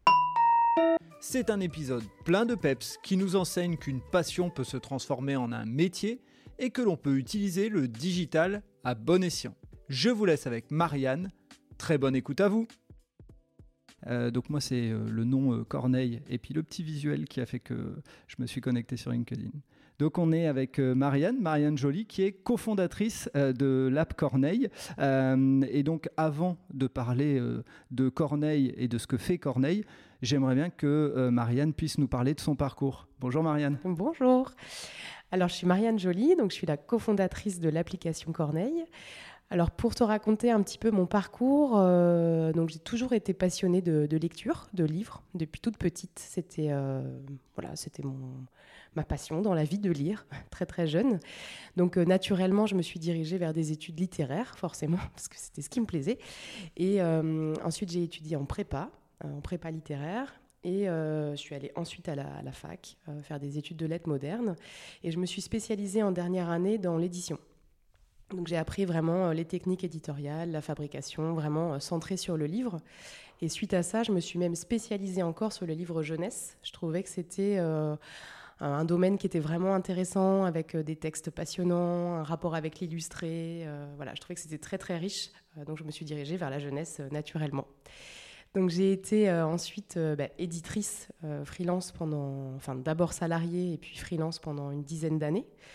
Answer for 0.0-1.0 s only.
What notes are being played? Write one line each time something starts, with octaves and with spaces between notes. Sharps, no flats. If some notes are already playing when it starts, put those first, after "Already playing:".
B5
A#5
E4 E5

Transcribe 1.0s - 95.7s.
C'est un épisode plein de peps qui nous enseigne qu'une passion peut se transformer en un métier et que l'on peut utiliser le digital à bon escient. Je vous laisse avec Marianne. Très bonne écoute à vous. Euh, donc moi c'est euh, le nom euh, Corneille et puis le petit visuel qui a fait que je me suis connecté sur LinkedIn. Donc on est avec Marianne, Marianne Joly, qui est cofondatrice de l'app Corneille. et donc avant de parler de Corneille et de ce que fait Corneille, j'aimerais bien que Marianne puisse nous parler de son parcours. Bonjour Marianne. Bonjour. Alors je suis Marianne Joly, donc je suis la cofondatrice de l'application Corneille. Alors pour te raconter un petit peu mon parcours, euh, donc j'ai toujours été passionnée de, lecture, de livres depuis toute petite. C'était euh, voilà, c'était mon ma passion dans la vie de lire, très très jeune. Donc euh, naturellement, je me suis dirigée vers des études littéraires, forcément, parce que c'était ce qui me plaisait. Et ensuite, j'ai étudié en prépa, en prépa littéraire. Et je suis allée ensuite à la, à la fac faire des études de lettres modernes. Et je me suis spécialisée en dernière année dans l'édition. Donc j'ai appris vraiment euh, les techniques éditoriales, la fabrication, vraiment euh, centrée sur le livre. Et suite à ça, je me suis même spécialisée encore sur le livre jeunesse. Je trouvais que c'était euh, un domaine qui était vraiment intéressant, avec des textes passionnants, un rapport avec l'illustré. voilà, je trouvais que c'était très très riche. donc je me suis dirigée vers la jeunesse naturellement. Donc j'ai été ensuite bah, éditrice freelance pendant, enfin d'abord salariée et puis freelance pendant une dizaine d'années.